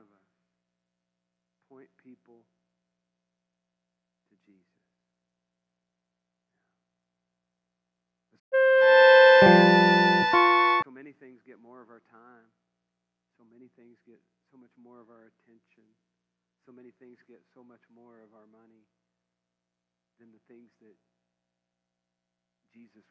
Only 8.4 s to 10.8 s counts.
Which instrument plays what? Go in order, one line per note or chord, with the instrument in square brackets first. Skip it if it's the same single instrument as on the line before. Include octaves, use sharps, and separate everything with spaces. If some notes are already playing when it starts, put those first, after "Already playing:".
[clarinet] C5
[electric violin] B4 A5
[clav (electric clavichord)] F3 G3
[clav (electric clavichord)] F4 [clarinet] C#6